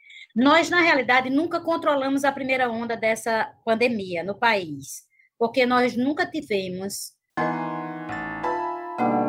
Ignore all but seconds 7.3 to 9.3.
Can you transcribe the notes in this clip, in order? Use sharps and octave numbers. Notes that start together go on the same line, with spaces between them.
D#3 E3 B3 A#4 D#5 F#5 G#5 C6
A1 F#5 A6
F4 B4 E5 G#5 A5 B5
B2 D3 G3 A#3 D#4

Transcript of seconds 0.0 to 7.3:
Nós, na realidade, nunca controlamos a primeira onda dessa pandemia no país, porque nós nunca tivemos